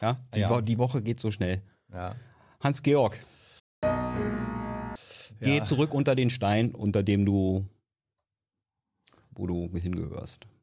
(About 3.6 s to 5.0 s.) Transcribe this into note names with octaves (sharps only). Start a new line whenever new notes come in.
B1 D#5
A#2 G#3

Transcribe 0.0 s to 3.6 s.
Ja, die, Ja. Wo die Woche geht so schnell. Ja. Hans-Georg,